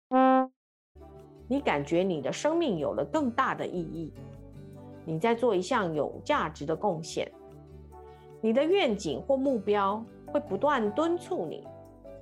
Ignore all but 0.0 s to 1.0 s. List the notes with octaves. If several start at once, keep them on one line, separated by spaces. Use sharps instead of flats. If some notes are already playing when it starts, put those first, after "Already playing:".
C4